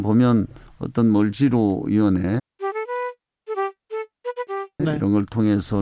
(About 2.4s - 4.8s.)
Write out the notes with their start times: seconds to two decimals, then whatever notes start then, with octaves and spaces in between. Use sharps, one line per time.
2.61 G4
2.73 A4
2.87 B4
3.48 A4
3.56 G4
3.91 A4
4.25 B4
4.37 B4
4.48 G4